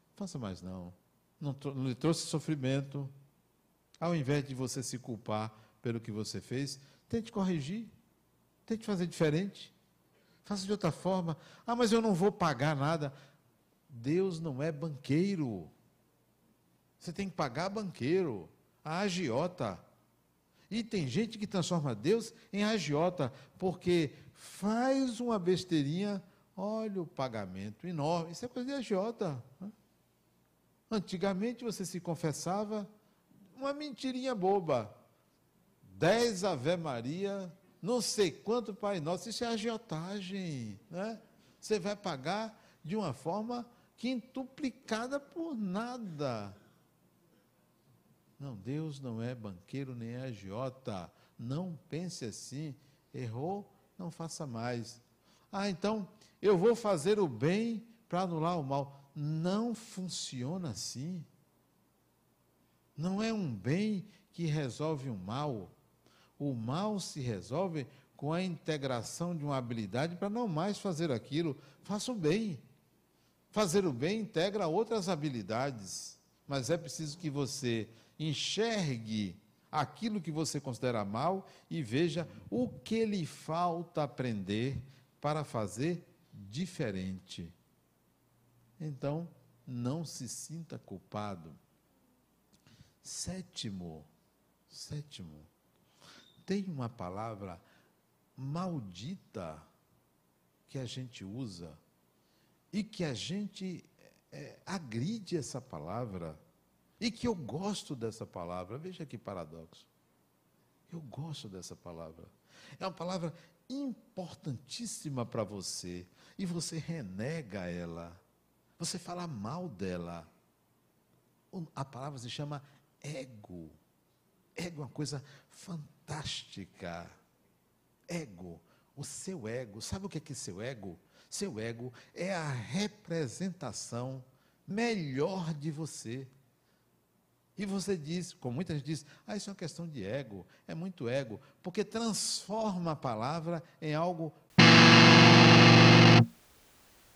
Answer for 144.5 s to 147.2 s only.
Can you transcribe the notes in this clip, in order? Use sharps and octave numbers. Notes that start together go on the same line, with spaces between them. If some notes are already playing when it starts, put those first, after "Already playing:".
A#2 E3